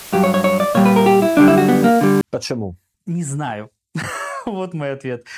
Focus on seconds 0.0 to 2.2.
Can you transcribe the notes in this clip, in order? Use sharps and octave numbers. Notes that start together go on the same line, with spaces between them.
G2 F#3 G4
C#5
C#5
C#5
D5
A#2 G3 C#5
B4
A#4
G4
E4
F#2 D3 G3 D4
E4
F#4
B3
A#3
D3 G3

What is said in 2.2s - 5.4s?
Почему? Не знаю. вот мой ответ.